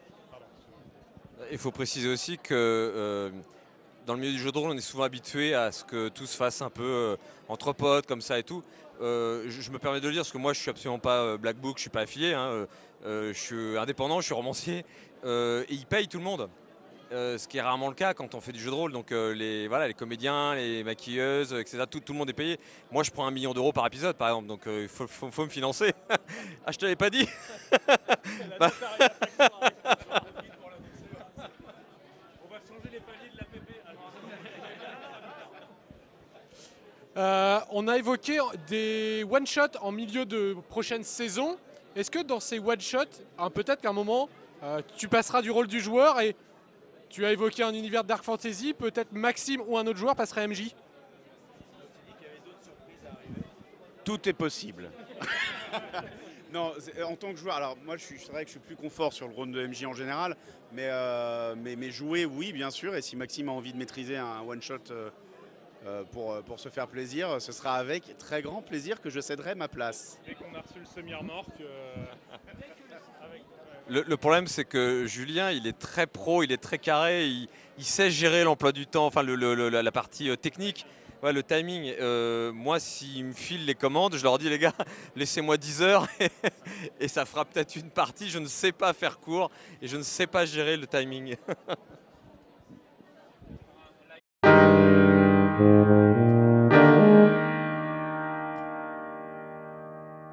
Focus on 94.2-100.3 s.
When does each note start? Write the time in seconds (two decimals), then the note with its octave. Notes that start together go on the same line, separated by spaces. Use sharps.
94.44 G2 D#3 G#3 D#4 G4
95.58 G#2
95.86 G#2
96.15 A#2
96.71 D3 D#3 A#3 D4 G4
96.99 G#3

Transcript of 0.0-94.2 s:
Il faut préciser aussi que euh, dans le milieu du jeu de rôle, on est souvent habitué à ce que tout se fasse un peu euh, entre potes, comme ça et tout. Euh, je, je me permets de le dire parce que moi, je suis absolument pas euh, Black Book, je suis pas affilié. hein, euh, je suis indépendant, je suis romancier et ils payent tout le monde. Ce qui est rarement le cas quand on fait du jeu de rôle. Donc les, voilà, les comédiens, les maquilleuses, etc. Tout, tout le monde est payé. Moi, je prends un million d'euros par épisode, par exemple. Donc il faut, faut- faut me financer. ah, je te l'avais pas dit. Bah. Euh, on a évoqué des one-shots en milieu de prochaine saison. Est-ce que dans ces one-shots, hein, peut-être qu'à un moment, euh, tu passeras du rôle du joueur et tu as évoqué un univers Dark Fantasy, peut-être Maxime ou un autre joueur passerait MJ tout est possible. non, en tant que joueur, alors moi, je suis, c'est vrai que je suis plus confort sur le rôle de MJ en général, mais, euh, mais, mais jouer, oui, bien sûr. Et si Maxime a envie de maîtriser un one-shot pour, pour se faire plaisir, ce sera avec très grand plaisir que je céderai ma place. Dès qu'on a reçu le semi-remorque, euh, Le, le problème, c'est que Julien, il est très pro, il est très carré, il, il sait gérer l'emploi du temps, enfin le- le- le- la, partie euh, technique, Ouais, le timing. Euh, moi, s'ils me filent les commandes, je leur dis, les gars, laissez-moi 10 heures et, et ça fera peut-être une partie. Je ne sais pas faire court et je ne sais pas gérer le timing.